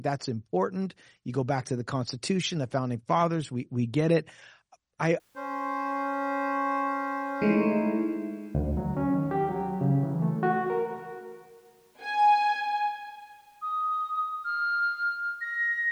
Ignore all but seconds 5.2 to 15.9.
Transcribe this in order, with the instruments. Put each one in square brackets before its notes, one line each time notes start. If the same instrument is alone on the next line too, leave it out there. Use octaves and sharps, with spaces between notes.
[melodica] C#4 C5
[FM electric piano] G#3 A3 [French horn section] D#4 E4
[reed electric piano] D2
F#3
C#4
D#3
G4
F#3
C#3
E3
A3
F#4
A#4
[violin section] G#5
[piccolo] D#6
F6
A#6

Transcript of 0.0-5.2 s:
that's important. You go back to the Constitution, the founding fathers, we, we get it. I,